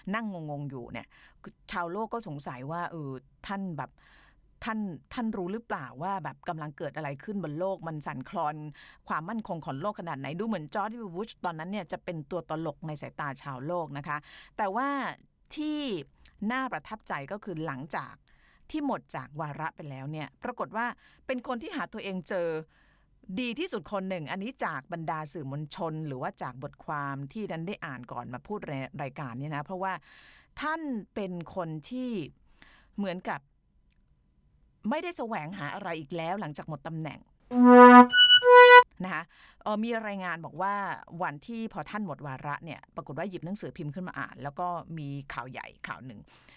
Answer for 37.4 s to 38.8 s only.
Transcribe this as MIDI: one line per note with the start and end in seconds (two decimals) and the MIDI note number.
37.53 38.00 59
38.12 38.37 90
38.44 38.78 71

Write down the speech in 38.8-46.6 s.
นะคะมีรายงานบอกว่าวันที่พอท่านหมดวาระเนี่ยปรากฏว่าหยิบหนังสือพิมพ์ขึ้นมาอ่าน แล้วก็มีข่าวใหญ่ข่าวหนึ่ง